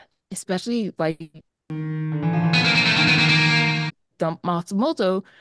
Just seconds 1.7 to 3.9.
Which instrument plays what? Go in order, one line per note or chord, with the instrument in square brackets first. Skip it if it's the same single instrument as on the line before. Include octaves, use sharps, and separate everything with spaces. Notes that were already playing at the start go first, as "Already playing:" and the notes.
Already playing: [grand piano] D#3
D3
E3
F3
E3
[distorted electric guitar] B3
A#3
A#3
A3
[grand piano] D#3 [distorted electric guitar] A#3
[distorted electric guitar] B3
A#3
A#3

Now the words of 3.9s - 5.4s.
Matsumoto,